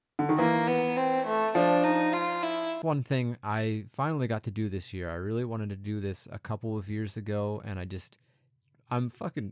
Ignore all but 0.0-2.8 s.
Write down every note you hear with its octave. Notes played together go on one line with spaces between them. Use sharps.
D3
D#3
E3 A#3
B3
C4
A3
F3 D4
D#4
F4
E4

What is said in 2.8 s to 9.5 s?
one thing I finally got to do this year. I really wanted to do this a couple of years ago, and I just, I'm fucking